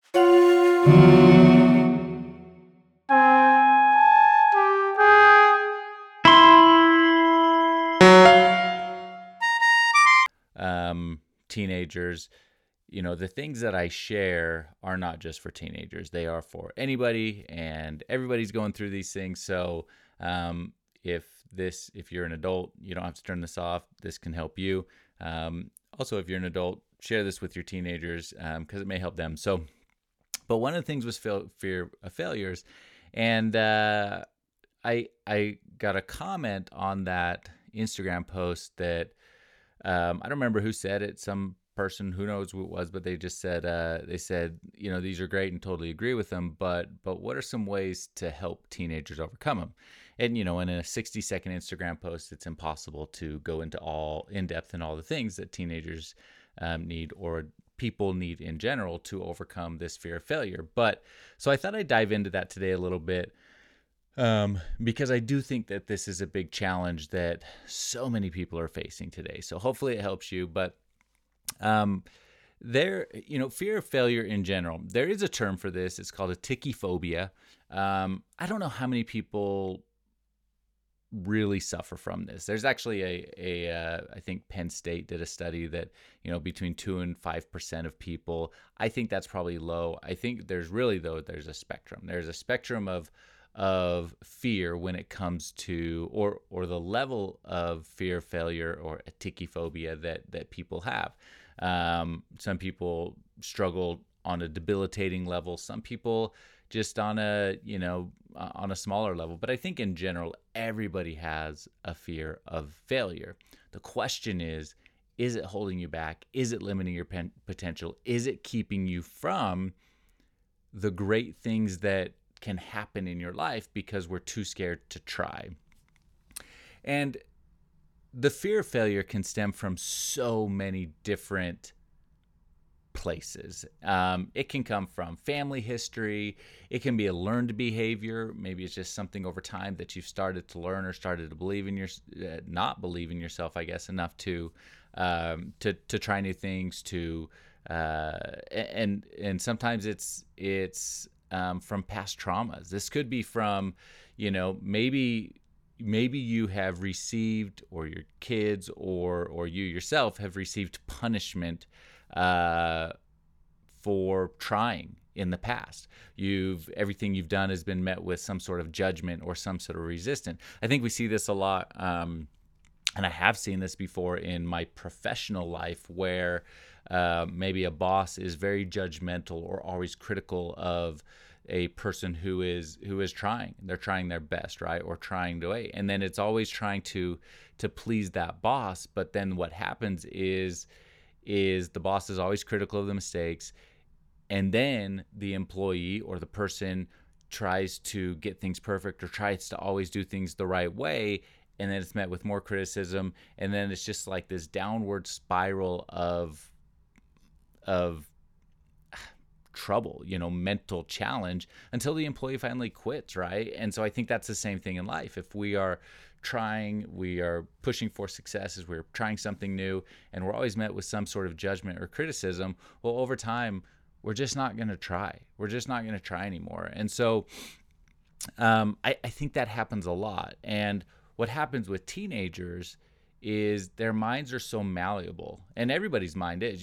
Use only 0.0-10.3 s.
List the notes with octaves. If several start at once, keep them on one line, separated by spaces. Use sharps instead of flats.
F4 C#5 F#5 F7
E2 D3 D#3 F3 F#3
C4 G#5
A5
G4
G#4 G5
E4 C6
F#3
F5
A#5
A#5
D6
C6